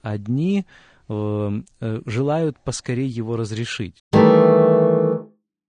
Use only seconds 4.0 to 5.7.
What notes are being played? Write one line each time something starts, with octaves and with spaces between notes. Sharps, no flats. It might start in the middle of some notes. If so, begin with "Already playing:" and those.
D#3 E3 G3 A3 A#3